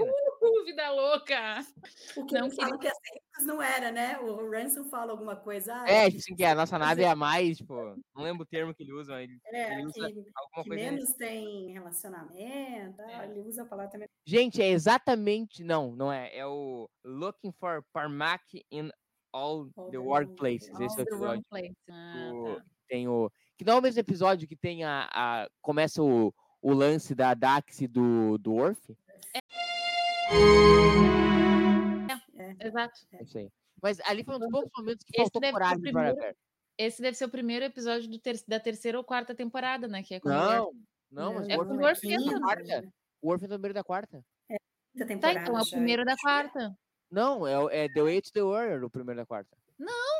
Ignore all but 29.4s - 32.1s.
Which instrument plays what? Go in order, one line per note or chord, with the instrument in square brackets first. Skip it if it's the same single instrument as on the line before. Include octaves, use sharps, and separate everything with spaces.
[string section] F5
C#2 E3 D#4 G#4 C6 C#7
G#3 E4 F#4